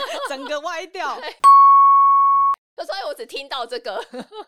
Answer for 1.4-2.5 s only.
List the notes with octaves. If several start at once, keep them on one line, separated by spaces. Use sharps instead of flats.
C#6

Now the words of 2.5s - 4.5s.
所以我只听到这个，